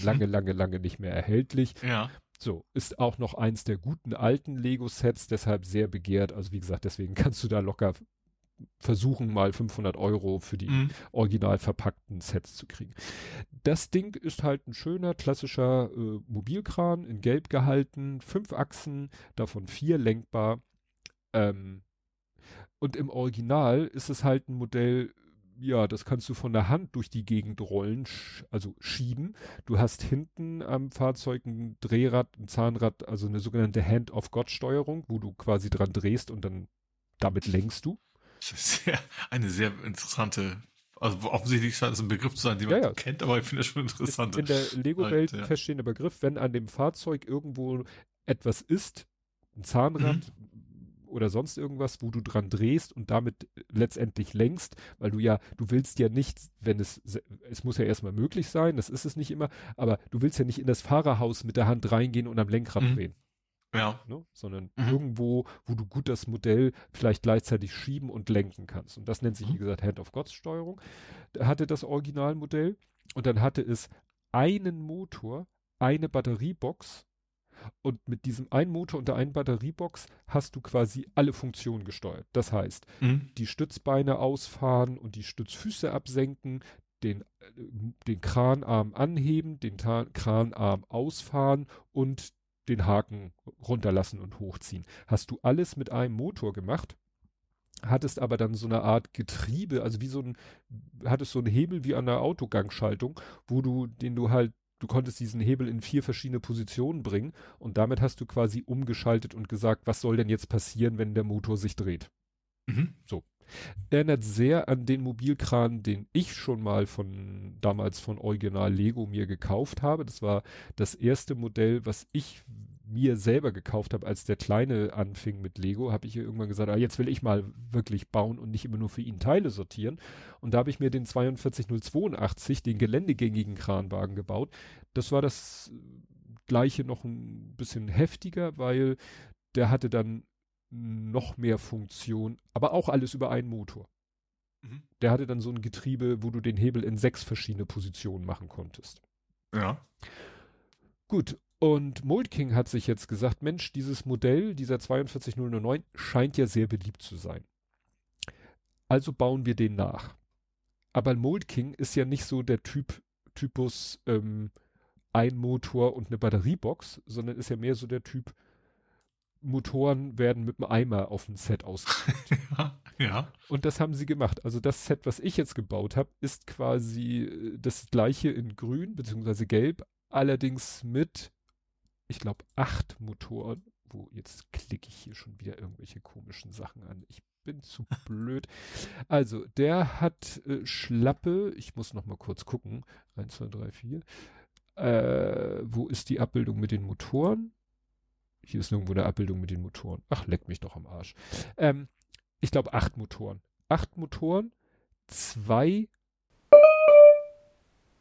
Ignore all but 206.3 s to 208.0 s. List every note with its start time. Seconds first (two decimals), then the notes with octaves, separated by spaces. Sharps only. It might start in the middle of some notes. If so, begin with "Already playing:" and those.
206.53 D5
206.63 D#5
206.88 D5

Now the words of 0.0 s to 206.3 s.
lange, lange, lange nicht mehr erhältlich. Ja. So, ist auch noch eins der guten alten Lego-Sets, deshalb sehr begehrt. Also wie gesagt, deswegen kannst du da locker versuchen, mal 500 Euro für die Mhm. original verpackten Sets zu kriegen. Das Ding ist halt ein schöner, klassischer äh, Mobilkran, in Gelb gehalten, fünf Achsen, davon vier lenkbar. Ähm, und im Original ist es halt ein Modell, ja, das kannst du von der Hand durch die Gegend rollen, sch also schieben. Du hast hinten am Fahrzeug ein Drehrad, ein Zahnrad, also eine sogenannte Hand-of-God-Steuerung, wo du quasi dran drehst und dann damit lenkst du. Das ist sehr, eine sehr interessante, also offensichtlich scheint es ein Begriff zu sein, den man ja, ja. kennt, aber ich finde das schon interessant. In der Lego-Welt halt, ja. verstehender Begriff, wenn an dem Fahrzeug irgendwo etwas ist, ein Zahnrad, mhm oder sonst irgendwas, wo du dran drehst und damit letztendlich lenkst, weil du ja, du willst ja nicht, wenn es, es muss ja erstmal möglich sein, das ist es nicht immer, aber du willst ja nicht in das Fahrerhaus mit der Hand reingehen und am Lenkrad mhm. drehen. Ja. Ne? Sondern mhm. irgendwo, wo du gut das Modell vielleicht gleichzeitig schieben und lenken kannst. Und das nennt sich, mhm. wie gesagt, Hand-of-God-Steuerung. Da hatte das Originalmodell und dann hatte es einen Motor, eine Batteriebox und mit diesem einen Motor und der einen Batteriebox hast du quasi alle Funktionen gesteuert. Das heißt, mhm. die Stützbeine ausfahren und die Stützfüße absenken, den, äh, den Kranarm anheben, den Ta Kranarm ausfahren und den Haken runterlassen und hochziehen. Hast du alles mit einem Motor gemacht, hattest aber dann so eine Art Getriebe, also wie so ein, hattest so einen Hebel wie an der Autogangschaltung, wo du, den du halt, du konntest diesen Hebel in vier verschiedene Positionen bringen und damit hast du quasi umgeschaltet und gesagt, was soll denn jetzt passieren, wenn der Motor sich dreht. Mhm. So. Erinnert sehr an den Mobilkran, den ich schon mal von damals von Original Lego mir gekauft habe. Das war das erste Modell, was ich mir selber gekauft habe, als der Kleine anfing mit Lego, habe ich irgendwann gesagt, ah, jetzt will ich mal wirklich bauen und nicht immer nur für ihn Teile sortieren. Und da habe ich mir den 42082, den geländegängigen Kranwagen gebaut. Das war das gleiche noch ein bisschen heftiger, weil der hatte dann noch mehr Funktion, aber auch alles über einen Motor. Mhm. Der hatte dann so ein Getriebe, wo du den Hebel in sechs verschiedene Positionen machen konntest. Ja. Gut. Und Mold King hat sich jetzt gesagt, Mensch, dieses Modell, dieser 42009, scheint ja sehr beliebt zu sein. Also bauen wir den nach. Aber Mold King ist ja nicht so der Typ, Typus ähm, ein Motor und eine Batteriebox, sondern ist ja mehr so der Typ, Motoren werden mit einem Eimer auf dem Set ausgeführt. ja, ja. Und das haben sie gemacht. Also das Set, was ich jetzt gebaut habe, ist quasi äh, das gleiche in grün beziehungsweise gelb, allerdings mit, ich glaube, acht Motoren. Wo jetzt klicke ich hier schon wieder irgendwelche komischen Sachen an. Ich bin zu blöd. Also, der hat äh, Schlappe, ich muss noch mal kurz gucken. Eins, zwei, drei, vier. Äh, wo ist die Abbildung mit den Motoren? Hier ist irgendwo eine Abbildung mit den Motoren. Ach, leck mich doch am Arsch. Ähm, ich glaube acht Motoren. Acht Motoren, zwei,